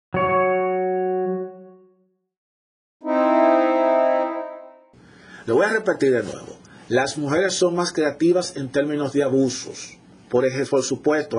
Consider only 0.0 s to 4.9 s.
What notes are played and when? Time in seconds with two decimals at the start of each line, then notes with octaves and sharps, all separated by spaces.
0.14 F#3 C#5
3.03 C4 D#4 E4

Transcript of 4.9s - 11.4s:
Le voy a repetir de nuevo. Las mujeres son más creativas en términos de abusos. Por ejemplo, por supuesto,